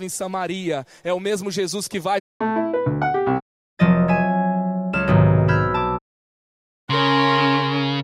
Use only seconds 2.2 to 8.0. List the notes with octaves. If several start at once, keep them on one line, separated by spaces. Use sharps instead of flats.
A3
E4
B4
D2
F#5
G4
C2
F1 F3 F#3 D#5 A6
C#5 E5 G#5
C#2 A4 C#5 F6 G#6 E7
B1 G#2 C3 D#3
B5 E6 F6 G6 G#6 B6
A5 D6
C#3 C#4 A#4 C6